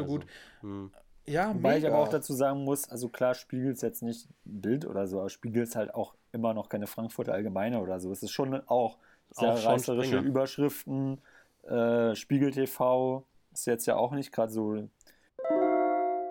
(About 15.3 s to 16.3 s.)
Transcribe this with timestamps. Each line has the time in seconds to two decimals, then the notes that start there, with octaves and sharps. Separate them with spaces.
15.39 C5
15.44 E5
15.50 D#4
15.56 F#4
15.62 F5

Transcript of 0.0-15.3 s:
nicht so gut. Hm. Ja, Wobei mega. ich aber auch dazu sagen muss, also klar spiegelt es jetzt nicht ein Bild oder so, aber spiegelt es halt auch immer noch keine Frankfurter Allgemeine oder so. Es ist schon auch sehr auch reißerische Überschriften. Äh, Spiegel TV ist jetzt ja auch nicht gerade so